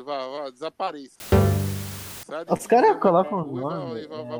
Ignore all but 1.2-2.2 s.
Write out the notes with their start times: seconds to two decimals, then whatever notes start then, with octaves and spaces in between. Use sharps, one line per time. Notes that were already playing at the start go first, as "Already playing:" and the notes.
1.32 D2 G2 G3 A3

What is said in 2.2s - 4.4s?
Sai Os caras pra colocam e nome, vai, vai, vai é.